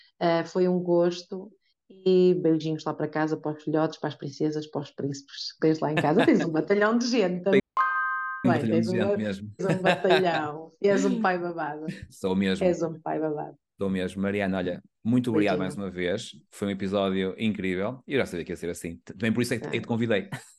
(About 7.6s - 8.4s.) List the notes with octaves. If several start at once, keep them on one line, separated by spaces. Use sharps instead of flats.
C6 D#6 G6